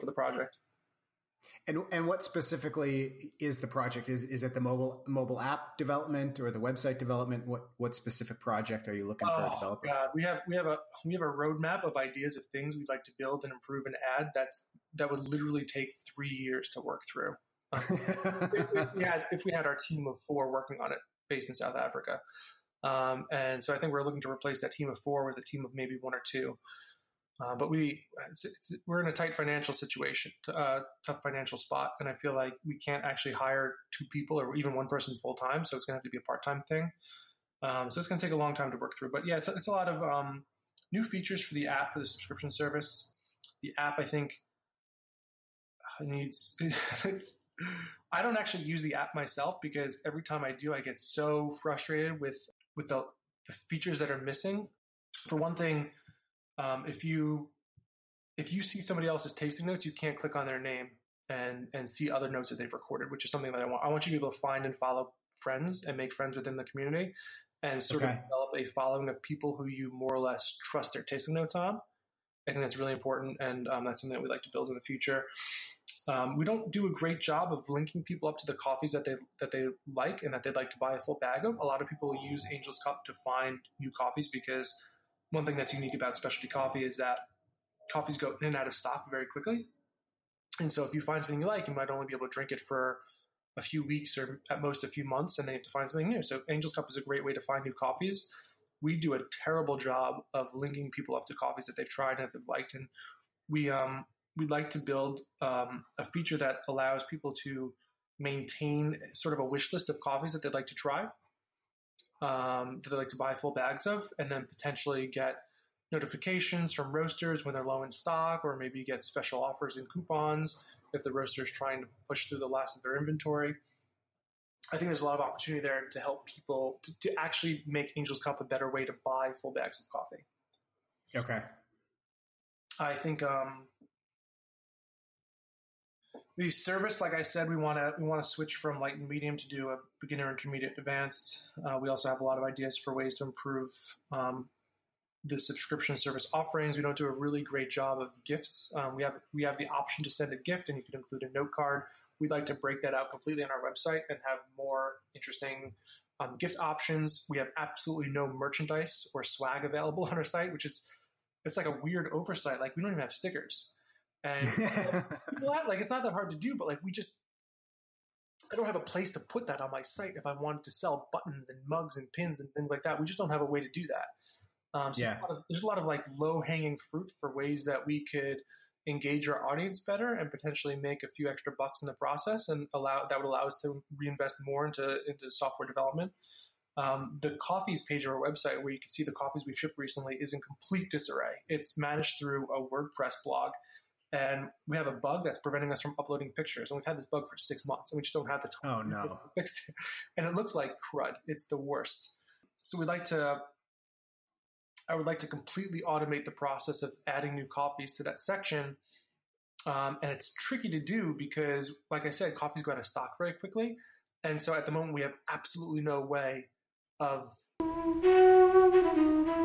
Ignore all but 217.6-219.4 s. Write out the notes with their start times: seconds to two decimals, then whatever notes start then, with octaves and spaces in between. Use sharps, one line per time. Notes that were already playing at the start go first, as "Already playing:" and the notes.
Already playing: E4
218.02 F#4
218.72 F#4
218.83 E4
218.95 D#4
219.26 E4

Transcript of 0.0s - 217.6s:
the project. And and what specifically is the project? Is is it the mobile mobile app development or the website development? What what specific project are you looking for oh, a developer? God, we have we have a we have a roadmap of ideas of things we'd like to build and improve and add. That's that would literally take three years to work through. if, if, we had if we had our team of four working on it, based in South Africa, um, and so I think we're looking to replace that team of four with a team of maybe one or two. Uh, but we it's, it's, we're in a tight financial situation, uh, tough financial spot, and I feel like we can't actually hire two people or even one person full time. So it's going to have to be a part time thing. Um, so it's going to take a long time to work through. But yeah, it's, it's a lot of um, new features for the app for the subscription service. The app, I think, needs. it's. I don't actually use the app myself because every time I do, I get so frustrated with with the, the features that are missing. For one thing, um, if you if you see somebody else's tasting notes, you can't click on their name and and see other notes that they've recorded, which is something that I want. I want you to be able to find and follow friends and make friends within the community, and sort okay. of develop a following of people who you more or less trust their tasting notes on. I think that's really important, and um, that's something that we'd like to build in the future. Um, we don't do a great job of linking people up to the coffees that they that they like and that they'd like to buy a full bag of. A lot of people use Angel's Cup to find new coffees because one thing that's unique about specialty coffee is that coffees go in and out of stock very quickly. And so if you find something you like, you might only be able to drink it for a few weeks or at most a few months, and then you have to find something new. So Angel's Cup is a great way to find new coffees. We do a terrible job of linking people up to coffees that they've tried and that they've liked, and we um, we'd like to build um, a feature that allows people to maintain sort of a wish list of coffees that they'd like to try um, that they'd like to buy full bags of, and then potentially get notifications from roasters when they're low in stock, or maybe get special offers and coupons if the roaster is trying to push through the last of their inventory. I think there's a lot of opportunity there to help people to, to actually make Angel's Cup a better way to buy full bags of coffee. Okay. I think um, the service, like I said, we want to we want to switch from light and medium to do a beginner, intermediate, advanced. Uh, we also have a lot of ideas for ways to improve um, the subscription service offerings. We don't do a really great job of gifts. Um, we have we have the option to send a gift, and you can include a note card. We'd like to break that out completely on our website and have more interesting um, gift options. We have absolutely no merchandise or swag available on our site, which is it's like a weird oversight. Like we don't even have stickers. And like it's not that hard to do, but like we just I don't have a place to put that on my site if I wanted to sell buttons and mugs and pins and things like that. We just don't have a way to do that. Um, so yeah. there's, a of, there's a lot of like low hanging fruit for ways that we could engage our audience better and potentially make a few extra bucks in the process and allow that would allow us to reinvest more into into software development. Um, the coffees page of our website, where you can see the coffees we've shipped recently, is in complete disarray. It's managed through a WordPress blog and we have a bug that's preventing us from uploading pictures. And we've had this bug for six months, and we just don't have the time. Oh no! To fix it. And it looks like crud. It's the worst. So we'd like to. I would like to completely automate the process of adding new coffees to that section. Um, and it's tricky to do because, like I said, coffees go out of stock very quickly. And so at the moment, we have absolutely no way of